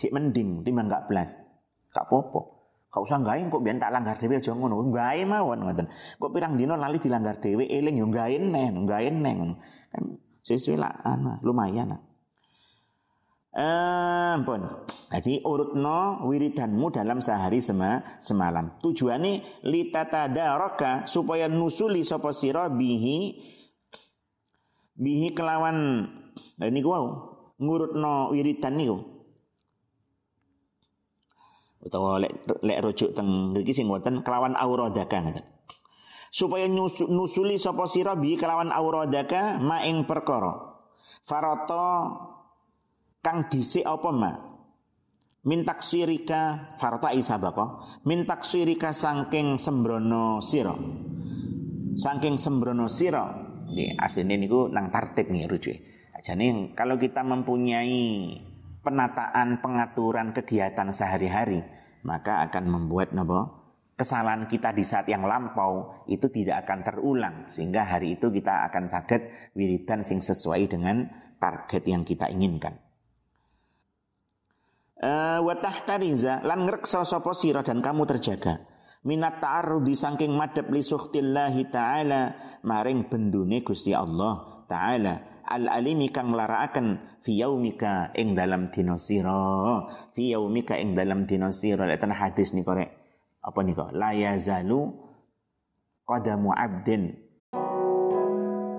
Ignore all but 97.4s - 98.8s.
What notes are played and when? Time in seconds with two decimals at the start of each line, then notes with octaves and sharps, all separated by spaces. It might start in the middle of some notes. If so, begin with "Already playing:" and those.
97.53 D#3 F#3 B3
98.10 G#3 B3 E4